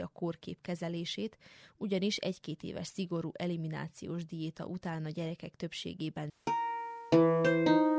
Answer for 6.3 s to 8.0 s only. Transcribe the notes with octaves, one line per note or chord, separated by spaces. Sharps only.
A#4
E3
C5
D#4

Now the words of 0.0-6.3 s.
a kórkép kezelését, ugyanis egy-két éves szigorú eliminációs diéta után a gyerekek többségében